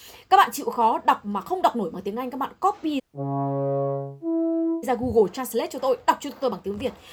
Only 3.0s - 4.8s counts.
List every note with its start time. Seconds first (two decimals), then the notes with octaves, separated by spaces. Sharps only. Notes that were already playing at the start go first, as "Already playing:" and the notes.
3.16 C#3
4.22 E4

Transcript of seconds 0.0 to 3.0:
Các bạn chịu khó đọc mà không đọc nổi bằng tiếng Anh, các bạn copy